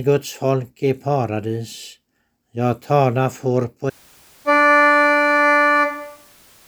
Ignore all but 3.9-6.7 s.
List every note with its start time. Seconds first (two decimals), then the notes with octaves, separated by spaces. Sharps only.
4.47 D4 D5